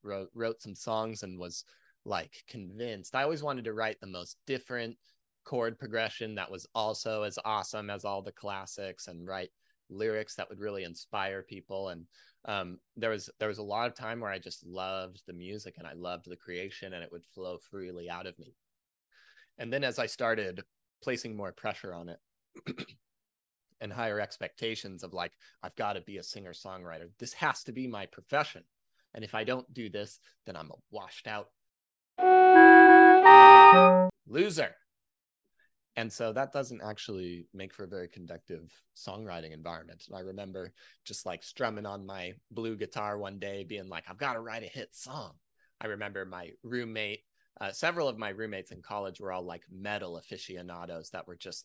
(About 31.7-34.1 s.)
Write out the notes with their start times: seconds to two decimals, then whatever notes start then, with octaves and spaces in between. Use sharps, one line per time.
32.22 F#4
32.55 E4
32.88 E4
33.25 G4 A#5 D#6
33.73 F#3